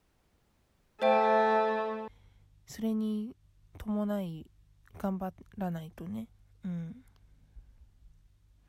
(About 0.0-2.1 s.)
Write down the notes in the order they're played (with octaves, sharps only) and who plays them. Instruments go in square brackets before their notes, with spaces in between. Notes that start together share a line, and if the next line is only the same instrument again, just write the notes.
[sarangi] A3 [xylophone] C5 E5 G5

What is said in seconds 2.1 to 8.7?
それに伴い頑張らないとね。うん。